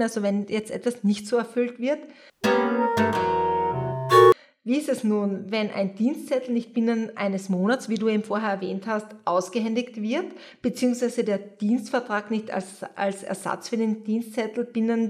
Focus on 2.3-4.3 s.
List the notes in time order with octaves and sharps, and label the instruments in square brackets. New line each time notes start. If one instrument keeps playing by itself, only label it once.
[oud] A#3 B3 C#4 [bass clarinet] G4
[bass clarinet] A#4
[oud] G2 A3
[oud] E2 F#3 [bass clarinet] A#4
[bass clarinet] C3
[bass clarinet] A#2 [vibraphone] F#4 A4 A#4 [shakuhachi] C#6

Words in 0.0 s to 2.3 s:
Also wenn jetzt etwas nicht so erfüllt wird,